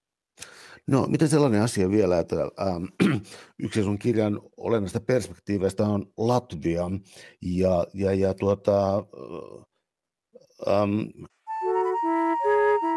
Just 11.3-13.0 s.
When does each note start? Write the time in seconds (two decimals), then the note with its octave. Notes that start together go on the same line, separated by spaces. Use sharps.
11.47 A5
11.60 F#4 A4
11.73 A#5
11.82 B5
11.92 A#5
12.00 E4
12.40 G#4 C#5
12.80 E4